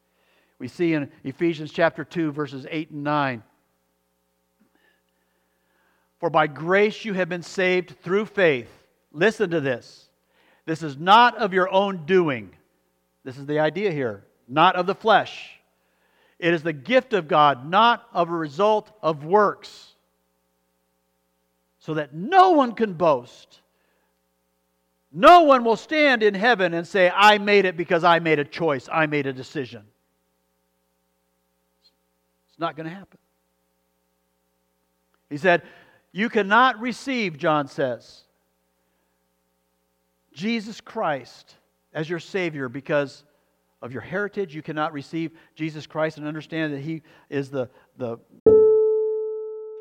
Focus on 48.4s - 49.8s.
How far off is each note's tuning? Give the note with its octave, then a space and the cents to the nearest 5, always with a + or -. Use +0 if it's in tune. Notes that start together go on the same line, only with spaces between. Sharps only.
A4 -20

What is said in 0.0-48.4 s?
We see in Ephesians chapter 2, verses 8 and 9. For by grace you have been saved through faith. Listen to this this is not of your own doing. This is the idea here, not of the flesh. It is the gift of God, not of a result of works, so that no one can boast. No one will stand in heaven and say, I made it because I made a choice, I made a decision. It's not going to happen. He said, You cannot receive, John says, Jesus Christ as your Savior because of your heritage. You cannot receive Jesus Christ and understand that He is the, the,